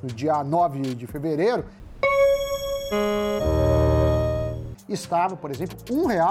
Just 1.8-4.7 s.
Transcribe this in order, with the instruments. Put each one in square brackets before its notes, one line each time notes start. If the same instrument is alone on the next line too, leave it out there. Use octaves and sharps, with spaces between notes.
[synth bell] C#5
[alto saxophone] G#3
[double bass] A#1 D#2 [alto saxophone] D#5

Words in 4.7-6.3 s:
estava, por exemplo, R$